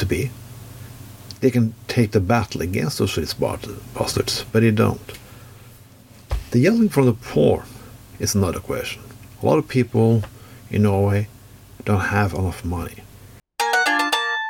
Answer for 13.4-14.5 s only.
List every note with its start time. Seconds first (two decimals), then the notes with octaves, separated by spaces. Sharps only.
13.60 A#3 G#5
13.73 F#5
13.86 D4 F4 G#5
13.99 A5
14.12 A#3 A5